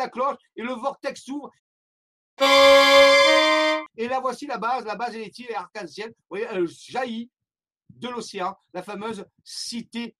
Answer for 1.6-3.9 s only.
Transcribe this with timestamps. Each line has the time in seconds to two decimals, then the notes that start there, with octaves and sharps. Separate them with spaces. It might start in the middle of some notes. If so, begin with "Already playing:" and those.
2.41 C#4 C#5 C6 D6
3.26 D#4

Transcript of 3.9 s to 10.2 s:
et là voici la base, la base elle est arc-en-ciel, vous voyez, elle jaillit de l'océan, la fameuse cité